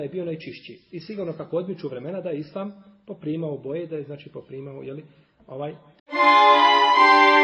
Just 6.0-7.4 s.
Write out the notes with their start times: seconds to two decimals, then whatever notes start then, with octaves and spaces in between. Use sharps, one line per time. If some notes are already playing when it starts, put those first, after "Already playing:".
6.11 D4 F4 G#4 C6
6.53 B5
6.94 D4 G4 C6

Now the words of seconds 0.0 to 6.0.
je bio najčišći. I sigurno kako odmiču vremena, da je islam poprimao boje, da je znači poprimao, jeli, ovaj,